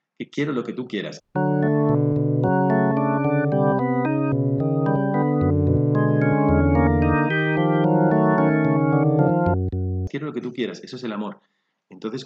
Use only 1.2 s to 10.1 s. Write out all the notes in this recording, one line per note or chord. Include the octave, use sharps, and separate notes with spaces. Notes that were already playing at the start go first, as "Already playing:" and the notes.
D3 F#3
A3
B2
B2
C#3 F#3
A3
D4
D3
C3 G3
B3
C#3 D#4
B2
D#3
G3
D3 B3
F#2
B2
G#3
C#4
E2
A#3
D#4
D#3 G4
F3
F#3
A3
D#3 C#4
C#3
D3
F3
F#2
F#2